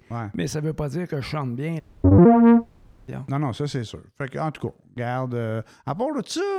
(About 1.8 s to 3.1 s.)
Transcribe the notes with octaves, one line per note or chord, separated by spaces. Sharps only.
F#2
G2
F3
A#3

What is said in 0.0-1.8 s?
Ouais. Mais ça veut pas dire que je chante bien.